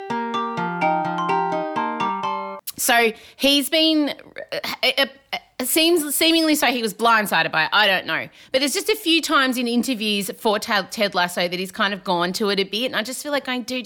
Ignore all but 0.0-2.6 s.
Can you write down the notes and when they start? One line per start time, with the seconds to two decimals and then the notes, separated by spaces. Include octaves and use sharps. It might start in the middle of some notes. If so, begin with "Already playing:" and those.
Already playing: G4
0.10 A#3
0.34 G4 A#5 D6
0.57 F3
0.81 D#4 G5 A#5
1.05 F3
1.18 C6
1.29 G4 G5 A#5
1.52 D#4
1.76 A#3 A5 C6
2.00 G3 A#5 D6
2.23 G3 A5 C6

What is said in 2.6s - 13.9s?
So he's been. It, seems seemingly so he was blindsided by it. I don't know, but there's just a few times in interviews for Ted, Lasso that he's kind of gone to it a bit, and I just feel like going, dude,